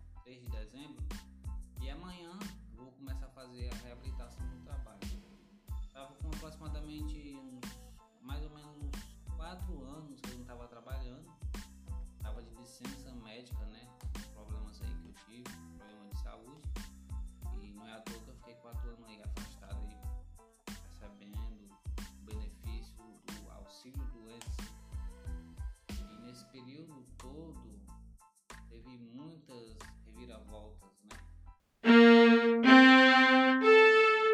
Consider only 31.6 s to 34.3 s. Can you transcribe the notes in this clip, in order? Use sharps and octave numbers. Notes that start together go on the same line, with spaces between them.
A#3
C4
A4